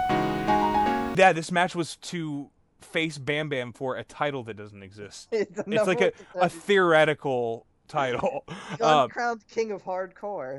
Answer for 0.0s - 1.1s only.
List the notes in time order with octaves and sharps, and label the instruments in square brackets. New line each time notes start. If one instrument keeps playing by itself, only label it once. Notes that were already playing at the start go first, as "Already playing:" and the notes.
Already playing: [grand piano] F#5
[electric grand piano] C#3 E3 G#3 D#4 F#4
[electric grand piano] G#3 D#4 F#4 [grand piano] G#5
[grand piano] A#5
G#5
[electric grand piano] A#3 C#4 F#4 C#5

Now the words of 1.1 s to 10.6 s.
Yeah, this match was to face Bam Bam for a title that doesn't exist. It's It's like a, a theoretical title. Um, uncrowned King of Hardcore.